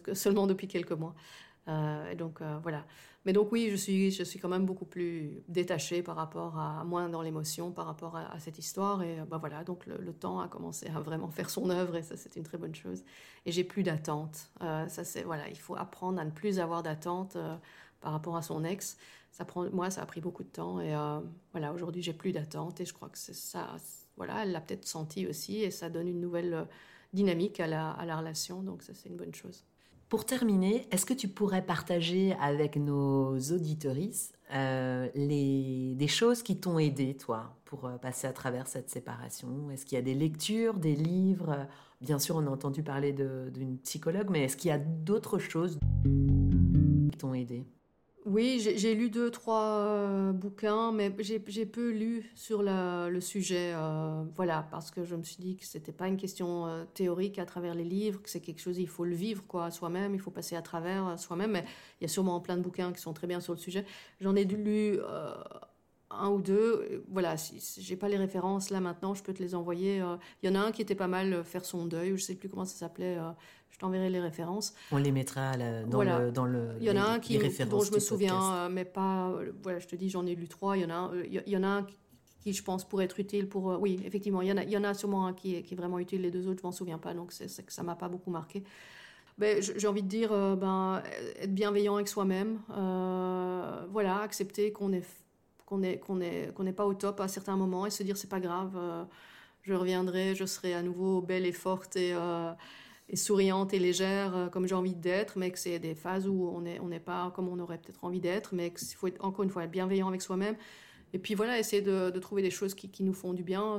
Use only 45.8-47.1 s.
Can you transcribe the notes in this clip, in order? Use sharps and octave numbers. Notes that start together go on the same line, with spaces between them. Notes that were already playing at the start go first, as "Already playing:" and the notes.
F#1
C#3
F#1
F2
D3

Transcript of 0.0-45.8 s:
seulement depuis quelques mois. Euh, donc euh, voilà. Mais donc oui, je suis, je suis quand même beaucoup plus détachée par rapport à moins dans l'émotion par rapport à, cette histoire. Et bah voilà, donc le, temps a commencé à vraiment faire son œuvre et ça c'est une très bonne chose. Et j'ai plus d'attente. Euh, ça c'est voilà, il faut apprendre à ne plus avoir d'attente par rapport à son ex. Ça prend, moi, ça a pris beaucoup de temps et voilà, aujourd'hui j'ai plus d'attente et je crois que c'est ça. Voilà, elle l'a peut-être senti aussi et ça donne une nouvelle dynamique à la, à la relation. Donc ça c'est une bonne chose. Pour terminer, est-ce que tu pourrais partager avec nos auditorices euh, les, des choses qui t'ont aidé, toi, pour euh, passer à travers cette séparation? Est-ce qu'il y a des lectures, des livres? Bien sûr, on a entendu parler d'une psychologue, mais est-ce qu'il y a d'autres choses